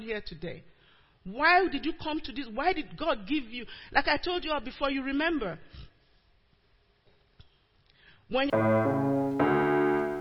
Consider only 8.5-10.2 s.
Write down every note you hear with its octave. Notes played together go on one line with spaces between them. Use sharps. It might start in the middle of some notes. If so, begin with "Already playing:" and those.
A2
C#3
D2